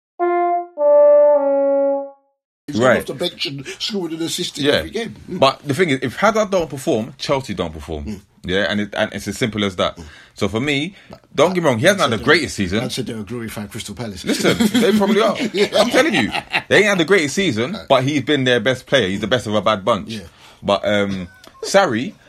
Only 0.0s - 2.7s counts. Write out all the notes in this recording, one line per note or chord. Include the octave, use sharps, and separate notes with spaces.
F4
D4
C#4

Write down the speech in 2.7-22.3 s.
He's Right. off the bench and scored an assist in yeah. every game. Mm. But the thing is, if Hazard don't perform, Chelsea don't perform. Yeah, and, it, and it's as simple as that. So for me, don't get me wrong, he hasn't had the greatest season. Man said they were glorifying Crystal Palace. Listen, they probably are. I'm telling you, they ain't had the greatest season, but he's been their best player. He's the best of a bad bunch. Yeah. But um, Sarri,